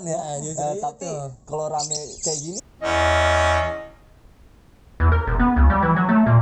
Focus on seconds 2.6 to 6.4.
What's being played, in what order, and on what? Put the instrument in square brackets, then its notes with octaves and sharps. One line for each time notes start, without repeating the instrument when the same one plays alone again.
[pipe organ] E2 [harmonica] C#4 [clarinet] D#5
[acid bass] E2
A#4
E1
B3
C#2
G3
E3
F#3
A3
A#2